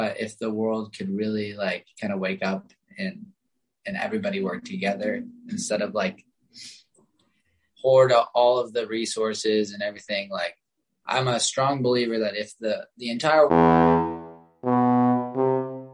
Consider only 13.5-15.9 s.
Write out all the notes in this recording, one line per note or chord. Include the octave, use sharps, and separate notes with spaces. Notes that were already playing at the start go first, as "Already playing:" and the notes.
Already playing: E2
B2
C3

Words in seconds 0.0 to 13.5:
I if the world could really like kind of wake up and and everybody work together instead of like hoard all of the resources and everything. Like I'm a strong believer that if the the entire